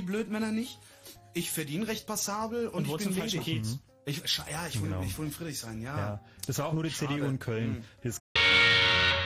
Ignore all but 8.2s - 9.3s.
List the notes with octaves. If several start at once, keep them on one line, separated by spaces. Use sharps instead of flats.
A#4 C#5